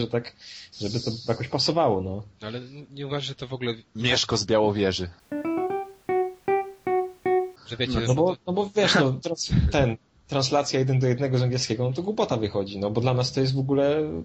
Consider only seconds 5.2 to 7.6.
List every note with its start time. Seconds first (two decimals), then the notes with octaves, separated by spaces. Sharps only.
5.32 D4
5.45 E4
5.57 F#4
5.70 G4
6.09 F#4
6.48 G4
6.87 F#4
7.26 F#4